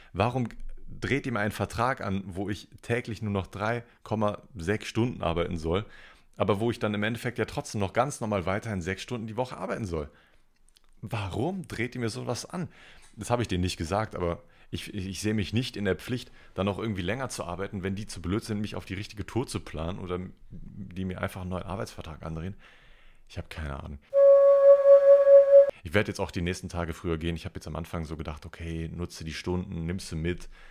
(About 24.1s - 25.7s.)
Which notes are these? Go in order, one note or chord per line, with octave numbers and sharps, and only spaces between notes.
C#5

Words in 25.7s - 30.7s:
Ich werde jetzt auch die nächsten Tage früher gehen. Ich habe jetzt am Anfang so gedacht, okay, nutze die Stunden, nimmst du mit.